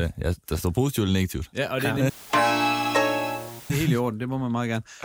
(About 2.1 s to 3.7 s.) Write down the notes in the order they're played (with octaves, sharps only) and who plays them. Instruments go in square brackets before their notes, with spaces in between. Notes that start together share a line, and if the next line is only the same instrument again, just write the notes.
[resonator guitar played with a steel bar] A#2 [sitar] A3 D4 [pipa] F4 [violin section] G#5 E6
[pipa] D#4 A4 C#5